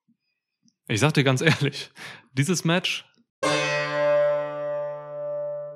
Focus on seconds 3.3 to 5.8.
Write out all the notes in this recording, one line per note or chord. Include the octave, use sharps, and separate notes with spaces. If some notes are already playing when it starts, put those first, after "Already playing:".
D3 D4 C5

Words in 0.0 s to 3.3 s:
Ich sag dir ganz ehrlich, dieses Match